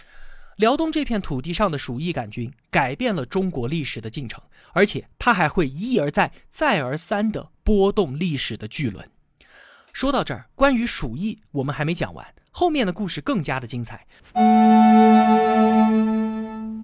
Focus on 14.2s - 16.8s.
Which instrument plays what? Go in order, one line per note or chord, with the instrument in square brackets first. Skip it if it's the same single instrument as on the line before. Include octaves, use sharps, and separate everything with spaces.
[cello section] A3 A4 [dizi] F#5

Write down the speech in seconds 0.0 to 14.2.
辽东这片土地上的鼠疫杆菌改变了中国历史的进程，而且它还会一而再、再而三地波动历史的巨轮。说到这儿，关于鼠疫我们还没讲完，后面的故事更加的精彩。